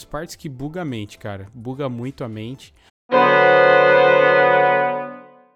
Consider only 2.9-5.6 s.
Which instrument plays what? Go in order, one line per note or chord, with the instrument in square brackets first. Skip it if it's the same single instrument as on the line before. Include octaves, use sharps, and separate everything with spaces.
[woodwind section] D3 F#3 B3 [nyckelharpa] C5